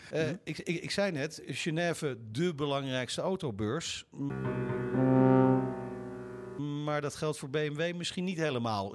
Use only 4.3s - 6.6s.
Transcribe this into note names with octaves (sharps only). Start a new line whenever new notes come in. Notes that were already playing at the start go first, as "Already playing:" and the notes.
Already playing: C2
B2
B2
C3 G3
G3
B2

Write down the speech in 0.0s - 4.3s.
Eh, ik, ik, ik zei net, Genève de belangrijkste autobeurs.